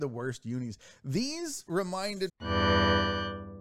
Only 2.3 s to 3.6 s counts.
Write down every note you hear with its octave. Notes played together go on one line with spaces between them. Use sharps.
E2 G2 D5 F#6 G6